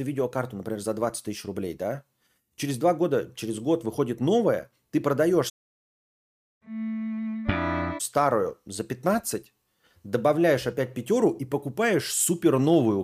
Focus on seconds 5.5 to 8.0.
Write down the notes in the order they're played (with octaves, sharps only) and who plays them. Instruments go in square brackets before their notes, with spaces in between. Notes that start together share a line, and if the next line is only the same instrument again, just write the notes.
[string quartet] A3
[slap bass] F2 [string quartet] D4 E4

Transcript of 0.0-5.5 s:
видеокарту, например, за 20 тысяч рублей, да? Через два года, через год выходит новая, ты продаешь